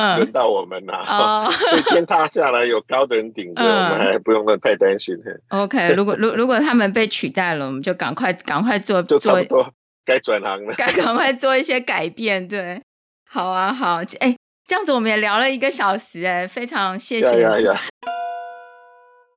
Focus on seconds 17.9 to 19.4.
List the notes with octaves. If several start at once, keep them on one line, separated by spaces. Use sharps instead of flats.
B4 F5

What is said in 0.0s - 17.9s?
轮到我们呐、啊。嗯、所以天塌下来有高的人顶着，嗯、我们还不用那太担心。OK，如果如如果他们被取代了，我们就赶快赶快做，就差不多 该转行了，该赶快做一些改变。对。好啊，好，哎，这样子我们也聊了一个小时，哎，非常谢谢，yeah, yeah, yeah.